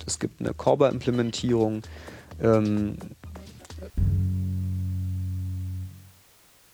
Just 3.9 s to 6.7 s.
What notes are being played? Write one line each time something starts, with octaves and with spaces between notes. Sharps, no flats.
F#2 C#3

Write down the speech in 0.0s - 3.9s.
Es gibt eine Corba-Implementierung. Ähm,